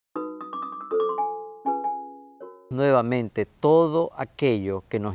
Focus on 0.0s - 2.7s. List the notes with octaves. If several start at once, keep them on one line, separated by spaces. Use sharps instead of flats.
D#4 F#4 B4 D#6
D#6
D6
D#6
D6
E6
F4 A4 C5 D#6
D6
C6
G#5
C#4 F4 G#4 B4 G#5
G#5
F#4 A#4 C#5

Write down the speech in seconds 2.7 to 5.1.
nuevamente todo aquello que nos